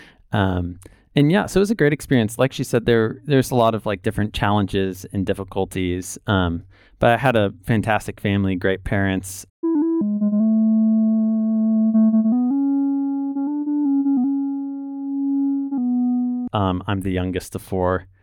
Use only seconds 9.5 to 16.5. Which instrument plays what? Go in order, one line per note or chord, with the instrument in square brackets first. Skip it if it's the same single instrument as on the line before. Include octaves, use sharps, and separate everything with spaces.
[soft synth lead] E4
D4
E4
G#3
G#3
G#3
A3
A3
A3
A3
B3
C#4
C#4
D4
D4
C#4
C#4
B3
C#4
C#4
B3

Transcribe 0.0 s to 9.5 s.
Um, and yeah, so it was a great experience. Like she said, there there's a lot of like different challenges and difficulties. Um, but I had a fantastic family, great parents.